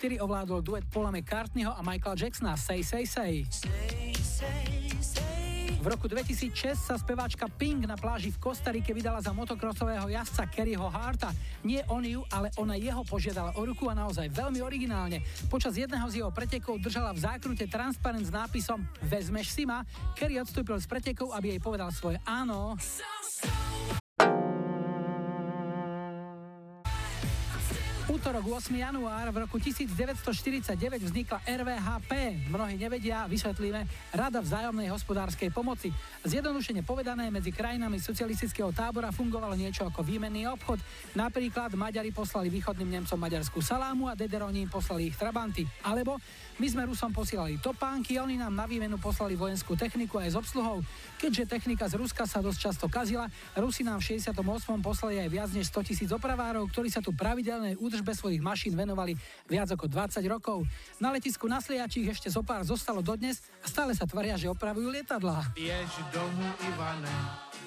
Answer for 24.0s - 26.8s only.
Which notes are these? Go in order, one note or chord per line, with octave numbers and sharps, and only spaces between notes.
D#3 F3 F#3 G#3 A#3 B3 G4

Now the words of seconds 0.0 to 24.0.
ovládol duet Paula McCartneyho a Michaela Jacksona Say Say Say. V roku 2006 sa speváčka Pink na pláži v Kostarike vydala za motokrosového jazdca Kerryho Harta. Nie on ju, ale ona jeho požiadala o ruku a naozaj veľmi originálne. Počas jedného z jeho pretekov držala v zákrute transparent s nápisom Vezmeš si ma. Kerry odstúpil z pretekov, aby jej povedal svoje áno.